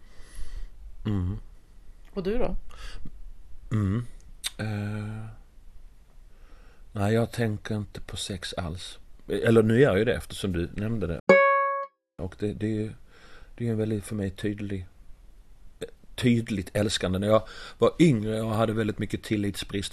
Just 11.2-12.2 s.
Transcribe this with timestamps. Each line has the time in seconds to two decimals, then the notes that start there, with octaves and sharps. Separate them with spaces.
11.29 C#5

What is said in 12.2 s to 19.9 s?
Och det, det, är, det är en väldigt för mig tydlig tydligt älskande. När jag var yngre och hade väldigt mycket tillitsbrist.